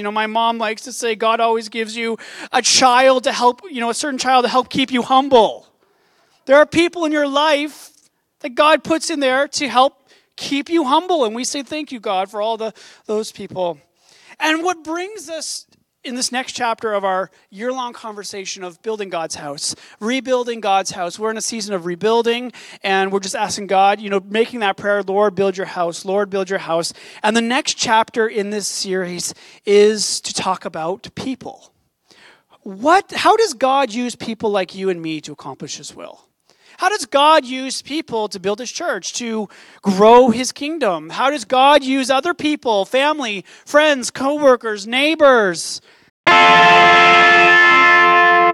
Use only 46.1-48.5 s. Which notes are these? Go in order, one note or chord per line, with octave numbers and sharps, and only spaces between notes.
F4 A4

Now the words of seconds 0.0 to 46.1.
You know, my mom likes to say God always gives you a child to help, you know, a certain child to help keep you humble. There are people in your life that God puts in there to help keep you humble and we say thank you God for all the those people. And what brings us in this next chapter of our year long conversation of building God's house, rebuilding God's house. We're in a season of rebuilding, and we're just asking God, you know, making that prayer, Lord, build your house, Lord, build your house. And the next chapter in this series is to talk about people. What, how does God use people like you and me to accomplish his will? How does God use people to build his church, to grow his kingdom? How does God use other people, family, friends, coworkers, neighbors,